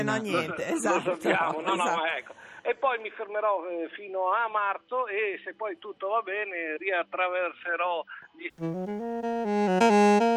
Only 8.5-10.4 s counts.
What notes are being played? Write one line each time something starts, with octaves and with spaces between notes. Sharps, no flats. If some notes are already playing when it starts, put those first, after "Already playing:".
E3
F#3
G#3
A#3
A#3
G#3
F#3
A#3
G#3
A#3